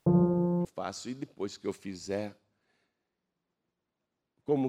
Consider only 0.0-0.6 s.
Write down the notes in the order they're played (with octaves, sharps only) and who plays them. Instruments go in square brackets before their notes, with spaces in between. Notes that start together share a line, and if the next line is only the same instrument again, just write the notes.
[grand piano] F3